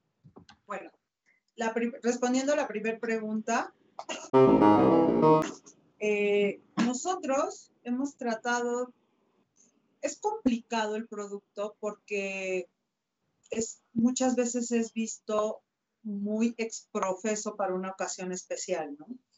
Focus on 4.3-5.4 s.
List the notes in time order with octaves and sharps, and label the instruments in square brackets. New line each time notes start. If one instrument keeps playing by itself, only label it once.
[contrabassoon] C3
A1
G#2
C2
E3
A#1
D#3